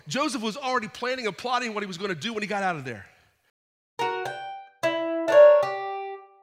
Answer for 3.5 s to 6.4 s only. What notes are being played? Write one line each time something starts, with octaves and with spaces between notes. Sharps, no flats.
F#4 A#4
G5
E4
D4 A#4 C#5
G4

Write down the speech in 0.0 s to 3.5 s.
Joseph was already planning and plotting what he was going to do when he got out of there.